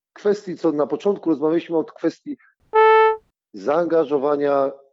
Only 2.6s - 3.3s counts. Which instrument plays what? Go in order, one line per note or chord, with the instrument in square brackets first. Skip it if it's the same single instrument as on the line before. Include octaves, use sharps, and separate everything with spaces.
[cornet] A4